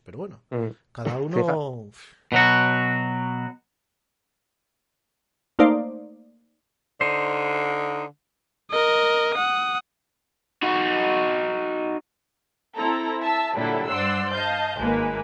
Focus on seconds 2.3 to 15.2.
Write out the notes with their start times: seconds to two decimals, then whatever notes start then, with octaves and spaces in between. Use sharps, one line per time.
2.32 B2 F#3 F#4
5.59 A3 A#3 D#4 C5 D5 F5
7.01 D3 D#4 C5
8.71 A#4 D#5
9.34 F#5 D#6
10.63 D#4 F#4
12.77 C4 E4 A4 A#5
13.21 E5 A5 E6
13.56 A#2 D3 F#3 G3 E4 A4
13.88 G2 C5 D5 F#5 C6 E6
14.32 D#5 F5 A5 G6
14.78 G#1 G#3 A#3 B4